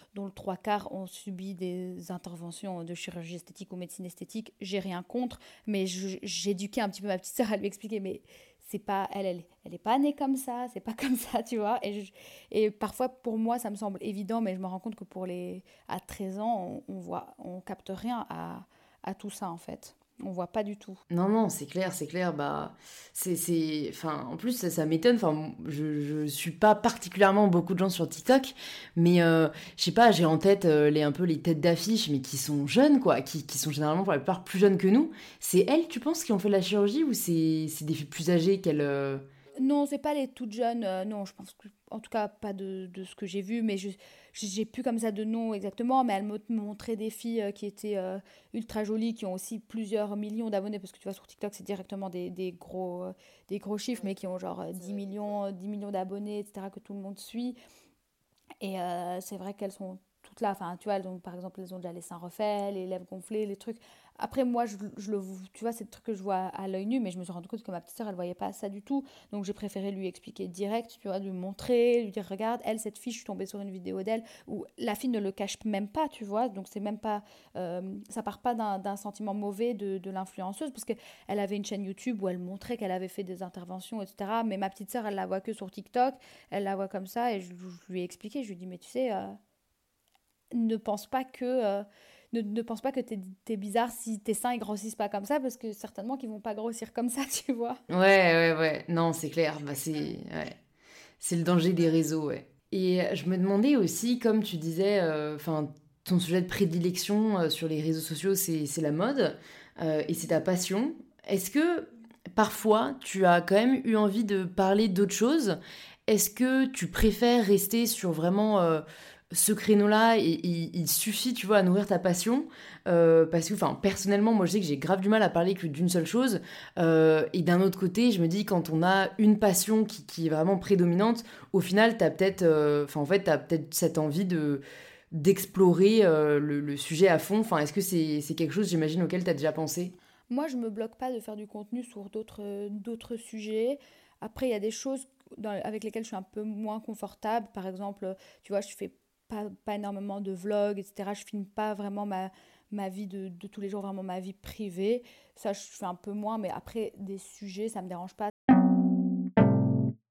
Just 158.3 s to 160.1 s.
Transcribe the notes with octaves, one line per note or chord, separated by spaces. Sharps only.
F#3 B3 C4
A2 C3 G3 A3